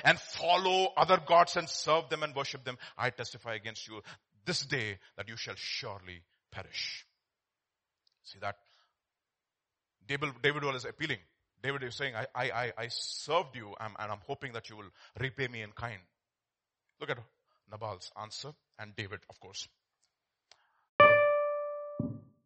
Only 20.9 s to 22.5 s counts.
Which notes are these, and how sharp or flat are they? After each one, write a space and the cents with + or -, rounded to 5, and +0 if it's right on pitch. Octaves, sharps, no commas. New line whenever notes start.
D5 -5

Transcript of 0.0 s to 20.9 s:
and follow other gods and serve them and worship them, I testify against you this day that you shall surely perish. See that? David, David was appealing. David is saying, I, I, I served you and I'm hoping that you will repay me in kind. Look at Nabal's answer and David, of course.